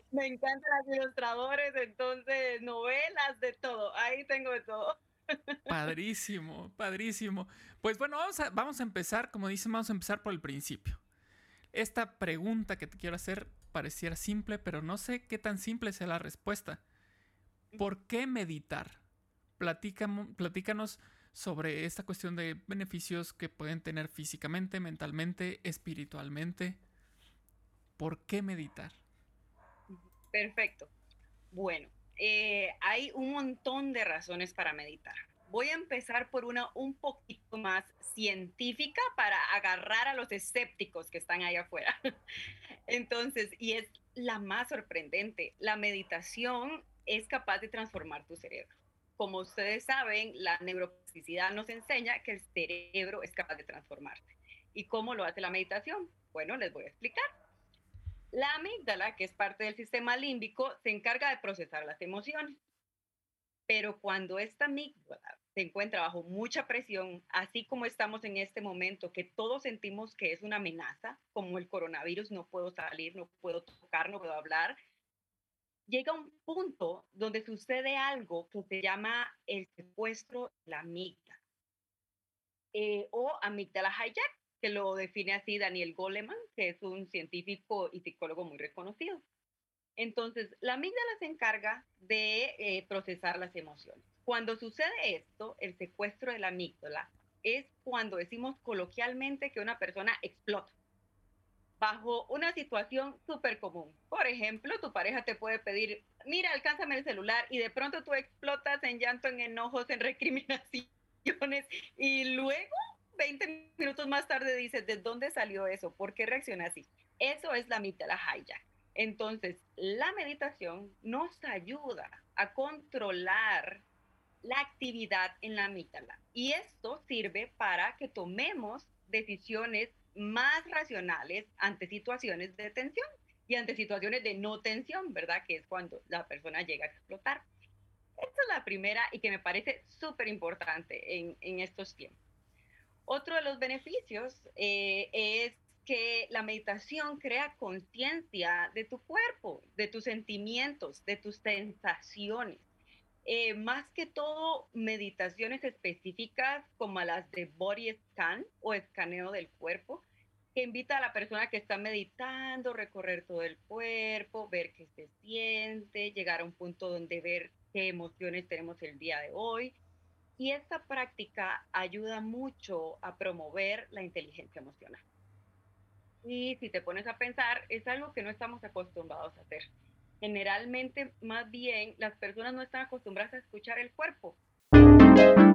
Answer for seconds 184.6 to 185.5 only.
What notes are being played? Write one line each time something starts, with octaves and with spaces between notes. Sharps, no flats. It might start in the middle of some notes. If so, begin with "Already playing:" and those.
C2 G#2 D4 G#4 D#5
G3 A3 C4 D#4 A4 C5
G#4 C5 D#5 E5
G3 A3 D4 E4 A4